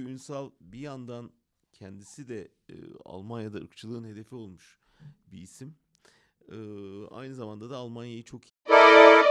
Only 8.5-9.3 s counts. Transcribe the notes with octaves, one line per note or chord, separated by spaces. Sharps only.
E4 A4 A#4 D5 D#5